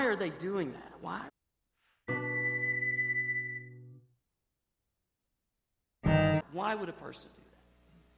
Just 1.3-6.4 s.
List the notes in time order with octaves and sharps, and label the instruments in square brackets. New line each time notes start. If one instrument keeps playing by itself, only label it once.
[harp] B2 D4 [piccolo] B6
[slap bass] G1 D3 G3 [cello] D#3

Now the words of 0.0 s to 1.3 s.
are they doing that? Why,